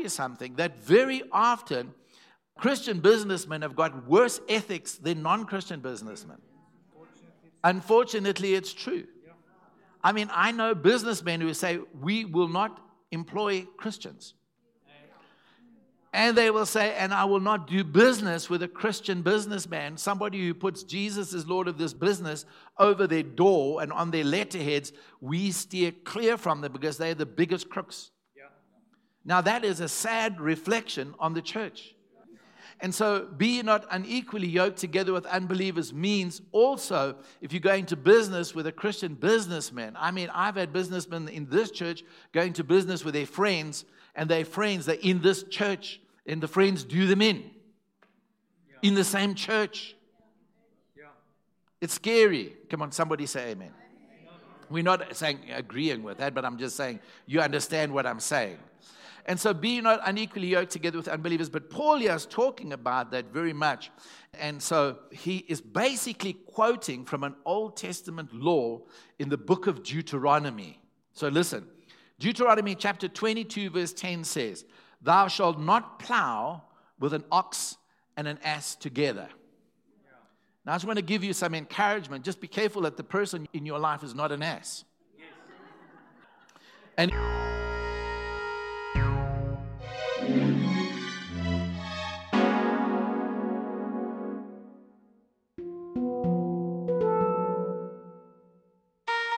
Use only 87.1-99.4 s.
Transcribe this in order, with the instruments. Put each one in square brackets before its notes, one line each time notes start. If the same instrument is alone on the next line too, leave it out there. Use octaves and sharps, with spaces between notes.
[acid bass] A#1 [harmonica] G#4 [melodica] A#4 A#5 B5
[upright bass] A1 [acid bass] C#3
[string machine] B4 C5 D#5 F#5
C#3 G#3 B3 C4 D4 F4
F#3 G#5 C6 C#6 A#6 C#7
D6 F#6 G6 A6 B6
F2 E5 B5
D#5 G#5 A5 C#6 D#6
[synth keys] G#3 A#3 B3 C#4 F#4
[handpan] F4
B3
F3
B4
A4
F#3
[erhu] A#4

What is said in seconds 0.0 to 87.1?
you something that very often Christian businessmen have got worse ethics than non Christian businessmen. Unfortunately, it's true. I mean, I know businessmen who say, we will not employ Christians. And they will say, and I will not do business with a Christian businessman, somebody who puts Jesus as Lord of this business over their door and on their letterheads. We steer clear from them because they're the biggest crooks. Yeah. Now, that is a sad reflection on the church. And so, be not unequally yoked together with unbelievers means also, if you're going to business with a Christian businessman, I mean, I've had businessmen in this church going to business with their friends, and their friends, they're in this church and the friends do them in in the same church. It's scary. Come on, somebody say amen. We're not saying agreeing with that, but I'm just saying you understand what I'm saying. And so be not unequally yoked together with unbelievers. But Paul here is talking about that very much. And so he is basically quoting from an Old Testament law in the book of Deuteronomy. So listen Deuteronomy chapter 22, verse 10 says, Thou shalt not plow with an ox and an ass together. Now, I just want to give you some encouragement. Just be careful that the person in your life is not an ass. And